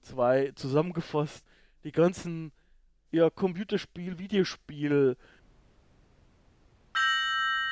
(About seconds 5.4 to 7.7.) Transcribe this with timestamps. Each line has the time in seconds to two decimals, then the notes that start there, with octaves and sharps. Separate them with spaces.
6.95 E6 G6 A#6 F#7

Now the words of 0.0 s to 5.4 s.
zwei zusammengefasst. Die ganzen ja, Computerspiel, Videospiel